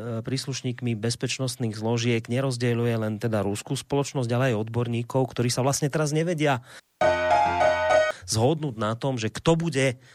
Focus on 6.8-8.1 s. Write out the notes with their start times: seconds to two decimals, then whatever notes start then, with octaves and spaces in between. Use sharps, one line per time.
7.01 F2 D#5 F#5
7.30 F5 G#5
7.46 F2
7.60 D#5 F#5
7.90 D#5 F#5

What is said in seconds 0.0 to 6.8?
príslušníkmi bezpečnostných zložiek nerozdeľuje len teda rúskú spoločnosť, ale aj odborníkov, ktorí sa vlastne teraz nevedia